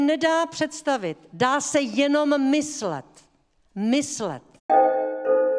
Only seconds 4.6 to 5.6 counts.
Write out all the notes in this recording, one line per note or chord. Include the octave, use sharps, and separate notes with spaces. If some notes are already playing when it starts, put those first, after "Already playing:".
D#4 A4 C5 D#5 G5
D#4 A4 C5